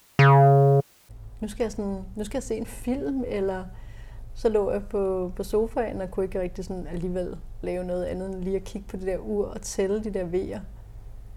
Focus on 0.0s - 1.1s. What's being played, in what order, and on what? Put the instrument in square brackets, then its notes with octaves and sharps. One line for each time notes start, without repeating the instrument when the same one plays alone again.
[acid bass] C#3